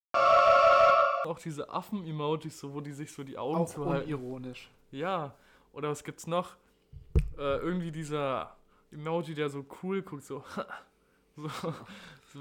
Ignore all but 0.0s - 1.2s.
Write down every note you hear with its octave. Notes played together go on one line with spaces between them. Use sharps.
C#5 D5 E5 F5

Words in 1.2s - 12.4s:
auch diese Affen-Emojis, so, wo die sich so die Augen Auch zuhalten. unironisch. Ja, oder was gibt's noch? Äh, irgendwie dieser Emoji, der so cool guckt, so, so, so